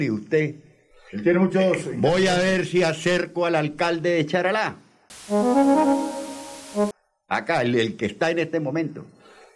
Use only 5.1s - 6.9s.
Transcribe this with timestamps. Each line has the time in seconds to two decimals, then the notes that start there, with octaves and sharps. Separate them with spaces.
5.30 G#3
5.42 B3
5.54 C#4
5.66 C#4
5.75 D#4
5.84 C#4
6.75 G#3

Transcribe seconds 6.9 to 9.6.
acá, el, el que está en este momento,